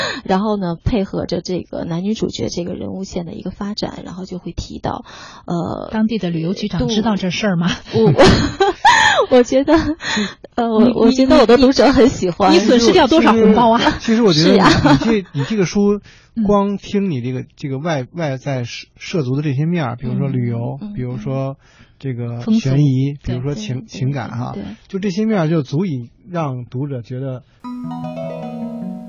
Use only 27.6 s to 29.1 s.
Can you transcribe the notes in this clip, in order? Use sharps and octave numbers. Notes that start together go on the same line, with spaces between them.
B3 B5 D#6
E3
F#5 A#5
E3 D#5 F#5
C#5 E5
E3
B4 D#5
A#3 D#5 F#5
A#3
F#3